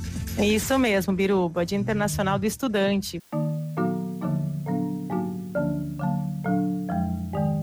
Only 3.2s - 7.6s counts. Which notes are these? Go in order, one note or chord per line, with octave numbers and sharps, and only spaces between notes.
D#3 A#3 D#4
A#2 F#3 B3 D#4 F#4
D#2 D3 F3 A#3 D#4
A#2 F#3 B3 D4
G#2 F#3 A#3 D#4 F#4
D2 D3 F3 A#3 D4
D3 F#3 A#3
A#2 F#3 D4
F2 F3 G#3
G#2 D#3 G#3